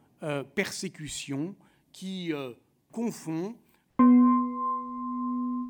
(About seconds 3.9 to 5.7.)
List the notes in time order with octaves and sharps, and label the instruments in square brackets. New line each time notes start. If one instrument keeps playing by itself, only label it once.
[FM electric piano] B3 C6